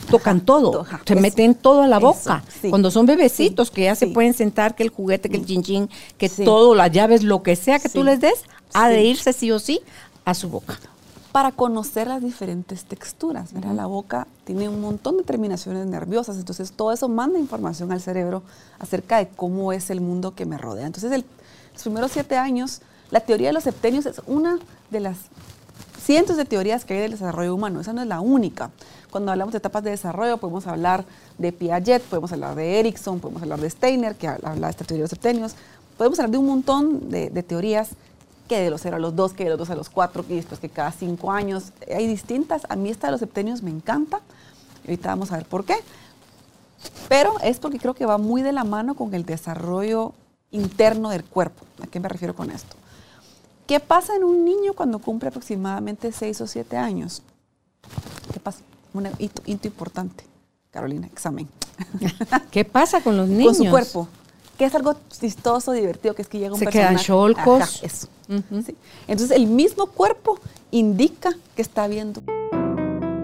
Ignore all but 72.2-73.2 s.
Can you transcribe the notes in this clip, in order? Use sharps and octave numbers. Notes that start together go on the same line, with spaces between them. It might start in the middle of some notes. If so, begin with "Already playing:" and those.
Already playing: C2
A4
E2 C3 F#3 B3 E4
D#4
E4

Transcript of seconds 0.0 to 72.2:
tocan todo, se meten todo a la boca. Cuando son bebecitos, que ya se pueden sentar, que el juguete, que el chin que todo, las llaves, lo que sea que tú les des, ha de irse sí o sí a su boca. Para conocer las diferentes texturas, ¿verdad? La boca tiene un montón de terminaciones nerviosas, entonces todo eso manda información al cerebro acerca de cómo es el mundo que me rodea. Entonces, el, los primeros siete años la teoría de los septenios es una de las cientos de teorías que hay del desarrollo humano. Esa no es la única. Cuando hablamos de etapas de desarrollo, podemos hablar de Piaget, podemos hablar de Erickson, podemos hablar de Steiner, que habla de esta teoría de los septenios. Podemos hablar de un montón de, teorías que de los 0 a los 2, que de los 2 a los 4, que después que cada 5 años. Hay distintas. A mí esta de los septenios me encanta. Ahorita vamos a ver por qué. Pero es porque creo que va muy de la mano con el desarrollo interno del cuerpo. ¿A qué me refiero con esto? ¿Qué pasa en un niño cuando cumple aproximadamente 6 o 7 años? ¿Qué pasa? Un hito, importante. Carolina, examen. ¿Qué pasa con los niños? Con su cuerpo. Que es algo chistoso, divertido, que es que llega un Se quedan cholcos. eso. Entonces, el mismo cuerpo indica que está habiendo